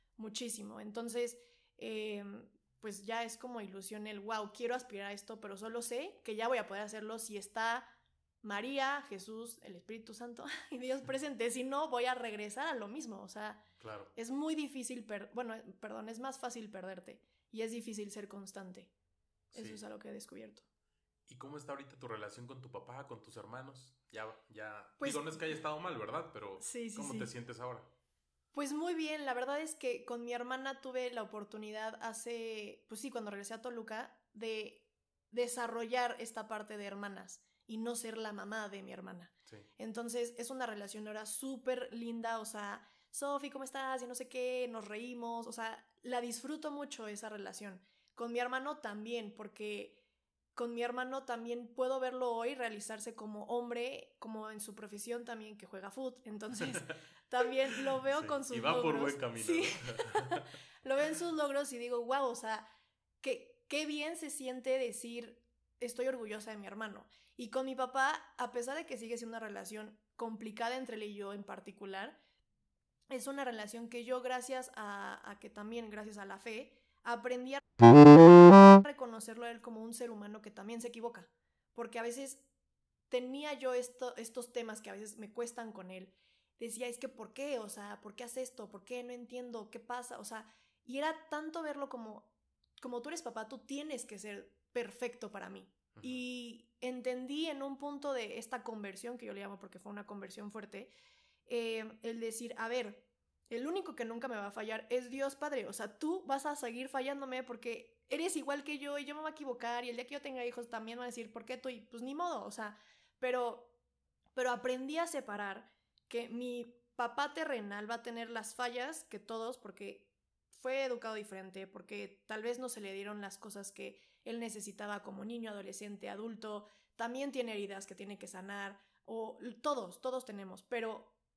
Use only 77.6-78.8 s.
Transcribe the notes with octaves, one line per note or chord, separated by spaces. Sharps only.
A#2
D3
D3
E3
F3
G3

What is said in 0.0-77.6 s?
muchísimo. Entonces, em, pues ya es como ilusión el, wow, quiero aspirar a esto, pero solo sé que ya voy a poder hacerlo si está María, Jesús, el Espíritu Santo y Dios presente, si no voy a regresar a lo mismo, o sea, claro. es muy difícil, bueno, perdón, es más fácil perderte y es difícil ser constante. Eso es algo que he descubierto. ¿Y cómo está ahorita tu relación con tu papá, con tus hermanos? Ya, ya, pues, digo, no es que haya estado mal, ¿verdad? Pero ¿cómo te sientes ahora? Pues muy bien, la verdad es que con mi hermana tuve la oportunidad hace, pues sí, cuando regresé a Toluca, de desarrollar esta parte de hermanas y no ser la mamá de mi hermana. Entonces es una relación ahora súper linda, o sea, Sofi, ¿cómo estás? Y no sé qué, nos reímos, o sea, la disfruto mucho esa relación. Con mi hermano también, porque con mi hermano también puedo verlo hoy realizarse como hombre, como en su profesión también que juega fútbol. Entonces, también lo veo con sus y va por buen camino. Sí. lo veo en sus logros y digo, wow, o sea, que, qué bien se siente decir, estoy orgullosa de mi hermano. Y con mi papá, a pesar de que sigue siendo una relación complicada entre él y yo en particular, es una relación que yo gracias a, que también, gracias a la fe, aprendí a